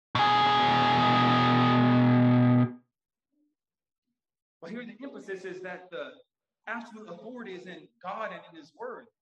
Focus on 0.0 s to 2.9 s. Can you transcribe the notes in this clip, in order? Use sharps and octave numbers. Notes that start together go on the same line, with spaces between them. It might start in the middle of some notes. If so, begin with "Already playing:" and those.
B2 G#4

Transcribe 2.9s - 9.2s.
But here the emphasis is that the absolute authority is in God and in His Word.